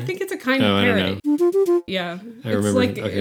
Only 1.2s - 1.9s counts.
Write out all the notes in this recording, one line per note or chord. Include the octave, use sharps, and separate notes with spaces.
D4
F4
G4
F4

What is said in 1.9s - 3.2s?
Yeah, I it's remember- like okay.